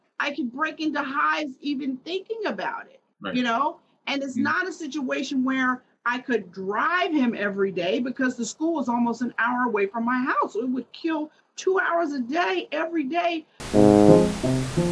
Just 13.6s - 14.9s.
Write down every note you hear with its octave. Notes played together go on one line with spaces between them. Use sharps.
G#2 C3
F3 G#3 C4
C3
F3